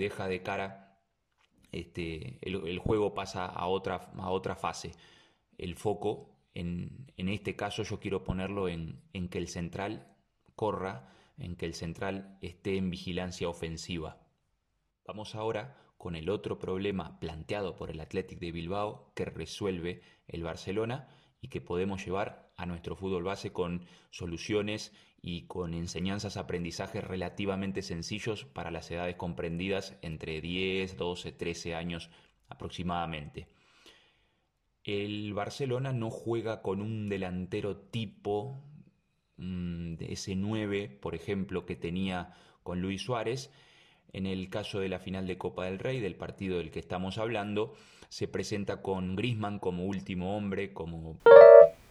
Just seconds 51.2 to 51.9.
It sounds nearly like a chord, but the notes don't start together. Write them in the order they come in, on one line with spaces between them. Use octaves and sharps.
A#4 C#5 D5 E5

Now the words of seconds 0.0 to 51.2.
deja de cara, este, el, juego pasa a otra, a otra fase. El foco en, este caso yo quiero ponerlo en, en que el central corra, en que el central esté en vigilancia ofensiva. Vamos ahora con el otro problema planteado por el Athletic de Bilbao que resuelve el Barcelona y que podemos llevar a nuestro fútbol base con soluciones y con enseñanzas, aprendizajes relativamente sencillos para las edades comprendidas entre 10, 12, 13 años aproximadamente. El Barcelona no juega con un delantero tipo mm, de ese 9, por ejemplo, que tenía con Luis Suárez, en el caso de la final de Copa del Rey, del partido del que estamos hablando, se presenta con Grisman como último hombre, como